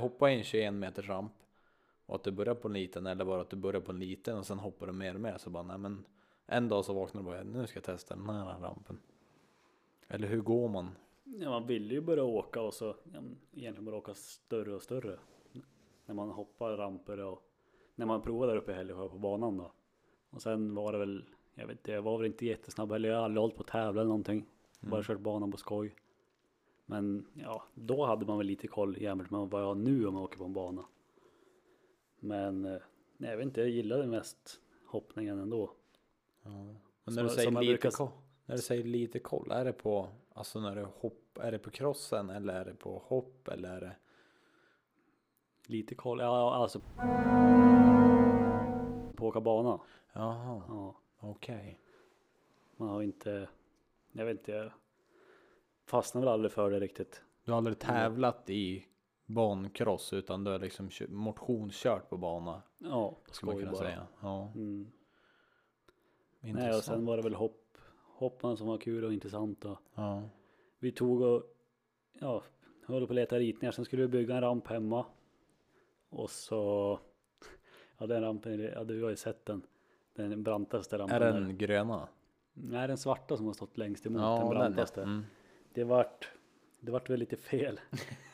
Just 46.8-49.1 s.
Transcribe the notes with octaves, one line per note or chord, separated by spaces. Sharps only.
G#1 D#3 A#3 B3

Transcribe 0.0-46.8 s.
hoppa i en 21 meters ramp och att du började på en liten eller bara att du började på en liten och sen hoppade du mer och mer så bara nej men en dag så vaknade du bara nu ska jag testa den här rampen. Eller hur går man? Ja, man ville ju börja åka och så ja, egentligen bara åka större och större. När man hoppar ramper och när man provade där uppe i Hällesjö på banan då. Och sen var det väl, jag vet inte, jag var väl inte jättesnabb heller. Jag har aldrig hållit på att tävla eller någonting. Bara kört banan på skoj. Men ja, då hade man väl lite koll jämfört med vad jag har nu om jag åker på en bana. Men eh, nej, jag vet inte, jag gillade mest hoppningen ändå. Men Som- när du som säger man lite brukar- koll, när du säger lite koll, är det på alltså när du hopp, är det på crossen eller är det på hopp eller är det? Lite koll, ja alltså